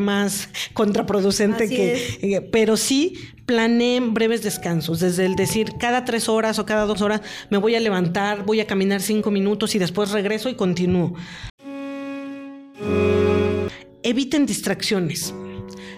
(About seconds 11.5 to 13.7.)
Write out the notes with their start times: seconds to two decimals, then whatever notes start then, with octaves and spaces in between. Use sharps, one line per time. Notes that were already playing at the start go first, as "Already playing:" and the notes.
11.63 C#4
12.80 F#2 G#3 G#4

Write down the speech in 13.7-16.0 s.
Eviten distracciones